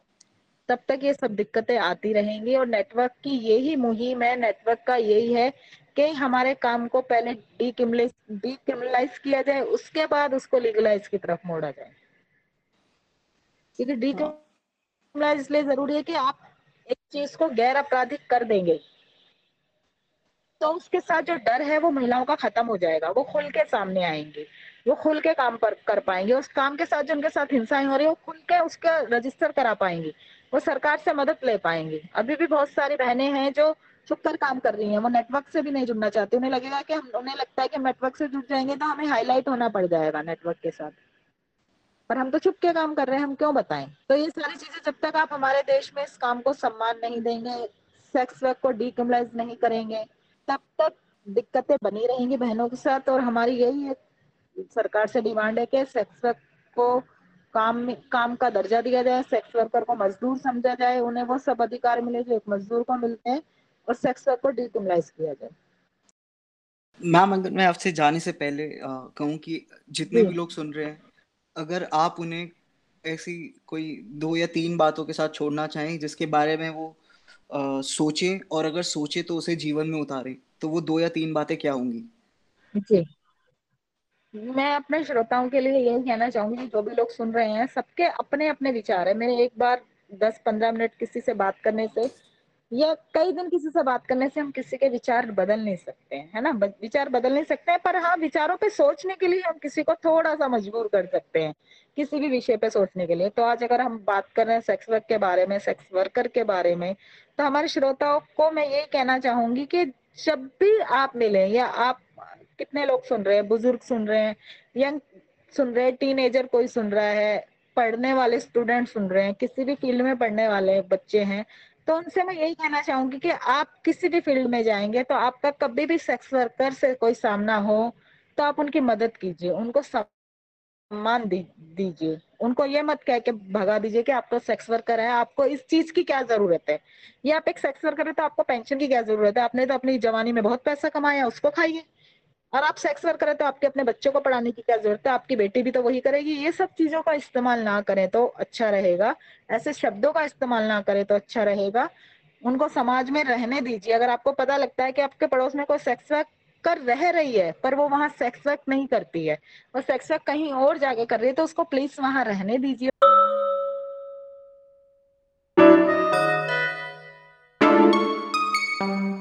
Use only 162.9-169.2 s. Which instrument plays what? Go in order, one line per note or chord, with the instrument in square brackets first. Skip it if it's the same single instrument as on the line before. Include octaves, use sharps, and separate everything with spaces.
[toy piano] C#5 D#6 E6
[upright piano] F#3 D4 E4
[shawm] D#5
[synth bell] D#3 C#5 A#6
[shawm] B4 [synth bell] E5
[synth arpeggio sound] G#3 A3 D4 E4 F4 A4
C#6
D#6
C#7
G3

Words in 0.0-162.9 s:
तब तक ये सब दिक्कतें आती रहेंगी और नेटवर्क की यही मुहिम है नेटवर्क का यही है कि हमारे काम को पहले डीक्रिमिनलाइज डीक्रिमिनलाइज किया जाए उसके बाद उसको लीगलाइज की तरफ़ मोड़ा जाए क्योंकि डीक्रिमिनलाइज हाँ। इसलिए ज़रूरी है कि आप एक चीज़ को गैर आपराधिक कर देंगे तो उसके साथ जो डर है, वो महिलाओं का खत्म हो जाएगा। वो खुल के सामने आएँगे। वो खुल के काम पर, कर पाएँगे। उस काम के साथ जो उनके साथ हिंसाएँ हो रही है, वो खुल के उसका रजिस्टर करा पाएँगे। वो सरकार से मदद ले पाएँगे। अभी भी बहुत सारी बहनें हैं जो छुप कर काम कर रही हैं। वो नेटवर्क से भी नहीं जुड़ना चाहती। उन्हें लगेगा कि हम, उन्हें लगता है कि नेटवर्क से जुड़ जाएँगे तो हमें हाईलाइट होना पड़ जाएगा नेटवर्क के साथ। पर हम तो छुप के काम कर रहे हैं, हम क्यों बताएँ? तो ये सारी चीज़ें जब तक आप हमारे देश में इस काम को सम्मान नहीं देंगे सेक्स वर्क को डीकमलाइज नहीं करेंगे तब तक दिक्कतें बनी रहेंगी बहनों के साथ और हमारी यही है सरकार से डिमांड है कि सेक्स वर्क को काम काम का दर्जा दिया जाए सेक्स वर्कर को मजदूर समझा जाए उन्हें वो सब अधिकार मिले जो एक मजदूर को मिलते हैं और सेक्स वर्क को डिक्रिमिनलाइज किया जाए। मैम अगर मैं आपसे जाने से पहले कहूँ कि जितने भी लोग सुन रहे हैं अगर आप उन्हें ऐसी कोई दो या तीन बातों के साथ छोड़ना चाहें जिसके बारे में वो आ, सोचें और अगर सोचे तो उसे जीवन में उतारे तो वो दो या तीन बातें क्या होंगी? जी। मैं अपने श्रोताओं के लिए यही कहना चाहूँगी जो भी लोग सुन रहे हैं सबके अपने अपने विचार है। मेरे एक बार दस पंद्रह मिनट किसी से बात करने से या कई दिन किसी से बात करने से हम किसी के विचार बदल नहीं सकते हैं ना? विचार बदल नहीं सकते हैं, पर हाँ विचारों पे सोचने के लिए हम किसी को थोड़ा सा मजबूर कर सकते हैं, किसी भी विषय पे सोचने के लिए। तो आज अगर हम बात कर रहे हैं सेक्स वर्क के बारे में सेक्स वर्कर के बारे में तो हमारे श्रोताओं को मैं ये कहना चाहूँगी कि जब भी आप मिले या आप कितने लोग सुन रहे हैं, बुज़ुर्ग सुन रहे हैं, यंग सुन रहे हैं टीन कोई सुन रहा है, पढ़ने वाले स्टूडेंट सुन रहे हैं, किसी भी फ़ील्ड में पढ़ने वाले बच्चे हैं तो उनसे मैं यही कहना चाहूँगी कि आप किसी भी फ़ील्ड में जाएँगे तो आपका कभी भी सेक्स वर्कर से कोई सामना हो तो आप उनकी मदद कीजिए, उनको सम्मान दीजिए। उनको ये मत कह के भगा दीजिए कि आप तो सेक्स वर्कर है, आपको इस चीज़ की क्या ज़रूरत है? या आप एक सेक्स वर्कर है तो आपको पेंशन की क्या ज़रूरत है? आपने तो अपनी जवानी में बहुत पैसा कमाया, उसको खाइए। और आप सेक्स वर्क करें तो आपके अपने बच्चों को पढ़ाने की क्या ज़रूरत है? आपकी बेटी भी तो वही करेगी। ये सब चीज़ों का इस्तेमाल ना करें तो अच्छा रहेगा। ऐसे शब्दों का इस्तेमाल ना करें तो अच्छा रहेगा। उनको समाज में रहने दीजिए। अगर आपको पता लगता है कि आपके पड़ोस में कोई सेक्स वर्क कर रह रही है, पर वो वहाँ सेक्स वर्क नहीं करती है, वो सेक्स वर्क कहीं और जाके कर रही है तो उसको प्लीज़ वहाँ रहने दीजिए।